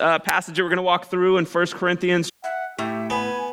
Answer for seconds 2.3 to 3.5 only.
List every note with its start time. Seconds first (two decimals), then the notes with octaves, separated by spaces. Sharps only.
2.44 E5 F#5
2.78 A2 G4 E5
3.10 B3 G#5 B5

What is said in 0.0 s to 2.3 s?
uh, passage that we're going to walk through in 1 Corinthians